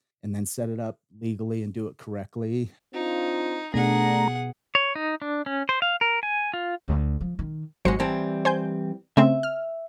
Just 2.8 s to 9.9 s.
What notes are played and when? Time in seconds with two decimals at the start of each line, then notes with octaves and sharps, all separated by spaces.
2.94 C4 D4 D#4 F4
3.74 B2 A3 B3 D4 G#4 F#5 A#5
4.75 C#5
4.95 D#4
5.22 D4
5.46 C#4
5.69 C5
5.82 F5
6.01 A#4
6.23 G#5
6.54 F4
6.88 D2
7.21 F3
7.39 D#3
7.85 G#1 F#3 G#3 C5 C#7
8.00 E3 G3 C4 A5
8.45 C5 G#5 G6
9.17 C#3 A3 C4 E5
9.43 F6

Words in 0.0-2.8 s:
And then set it up legally and do it correctly.